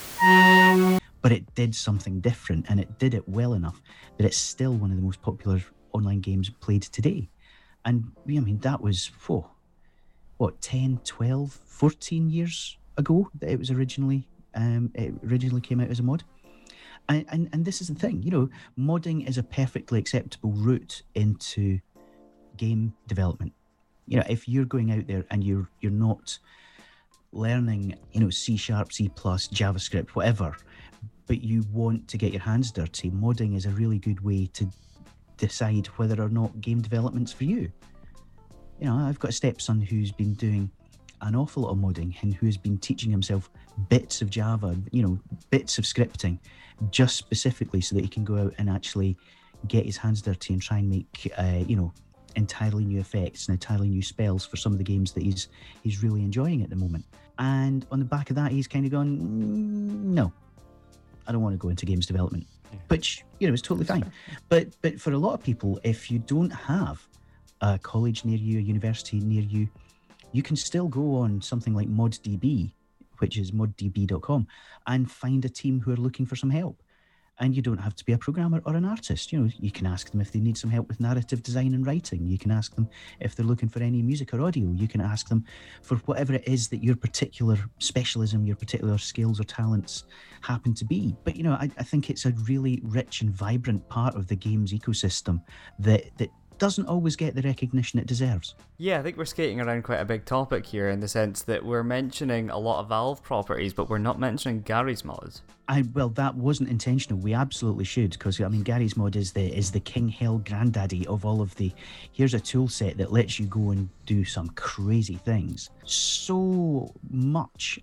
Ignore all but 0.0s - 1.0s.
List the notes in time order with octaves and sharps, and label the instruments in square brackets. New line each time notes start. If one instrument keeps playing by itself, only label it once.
[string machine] F#3 F#4 [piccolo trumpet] A#5